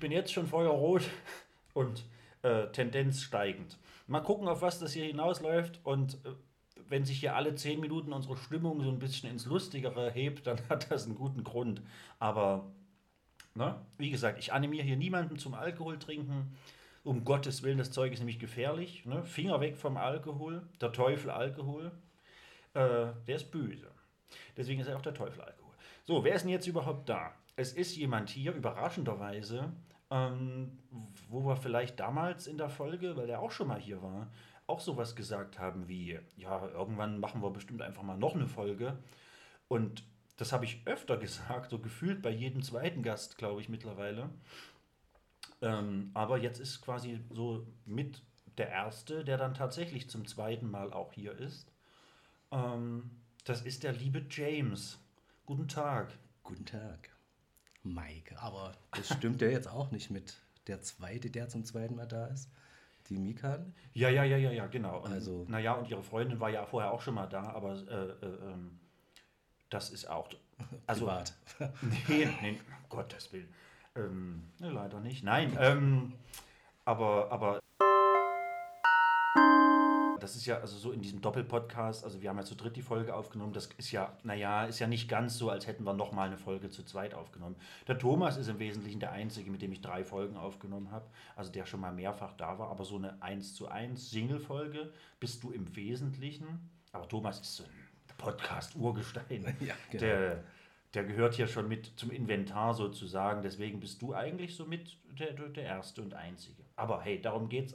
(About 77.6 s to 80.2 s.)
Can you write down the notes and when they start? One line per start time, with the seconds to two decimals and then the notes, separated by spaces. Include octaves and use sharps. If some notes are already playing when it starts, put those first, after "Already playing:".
77.80 G4 D5 C6 E6
78.15 F5
78.84 A#5 E6 F#6
79.36 C#4 D#4 C6 G6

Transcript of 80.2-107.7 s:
das ist ja also so in diesem Doppelpodcast, also wir haben ja zu dritt die Folge aufgenommen, das ist ja, naja, ist ja nicht ganz so, als hätten wir nochmal eine Folge zu zweit aufgenommen. Der Thomas ist im Wesentlichen der Einzige, mit dem ich drei Folgen aufgenommen habe, also der schon mal mehrfach da war, aber so eine 1 zu 1 Single-Folge bist du im Wesentlichen, aber Thomas ist so ein Podcast-Urgestein. Ja, genau. Der, der gehört hier schon mit zum Inventar sozusagen. Deswegen bist du eigentlich so mit der, der Erste und Einzige. Aber hey, darum geht es